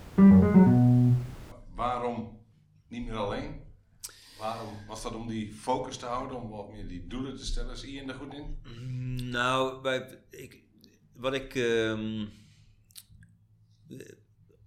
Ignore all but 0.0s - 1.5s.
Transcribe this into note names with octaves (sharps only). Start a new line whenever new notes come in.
G3
F#2
G#3
F#3
B2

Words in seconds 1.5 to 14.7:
waarom niet meer alleen? Waarom was dat om die focus te houden, om wat meer die doelen te stellen? Is Ian er goed in? Mm, nou, bij, ik, wat ik. Um,